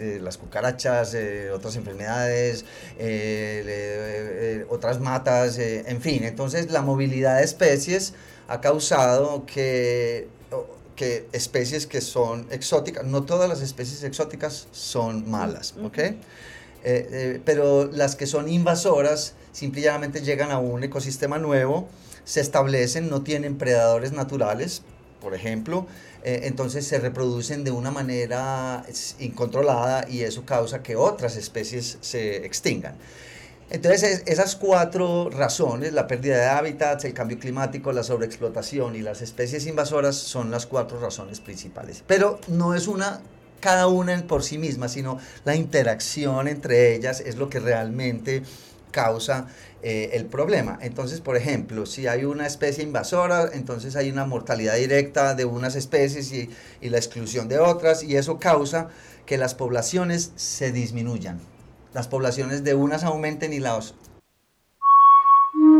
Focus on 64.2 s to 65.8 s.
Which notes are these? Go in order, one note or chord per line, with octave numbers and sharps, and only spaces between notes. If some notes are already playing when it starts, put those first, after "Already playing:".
C#6
D#4